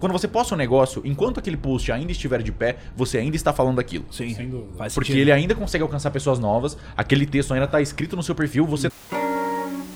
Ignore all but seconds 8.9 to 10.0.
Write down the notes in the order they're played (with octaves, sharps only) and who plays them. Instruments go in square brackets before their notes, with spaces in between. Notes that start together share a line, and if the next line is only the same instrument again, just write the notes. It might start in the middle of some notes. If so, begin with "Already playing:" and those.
[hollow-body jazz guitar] F#3 D4 [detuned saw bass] C#4 [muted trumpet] A#4